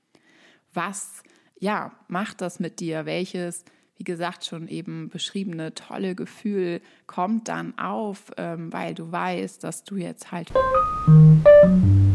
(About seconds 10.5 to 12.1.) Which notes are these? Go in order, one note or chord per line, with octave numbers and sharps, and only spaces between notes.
C5
D#6
D#3
D5
F#3
G2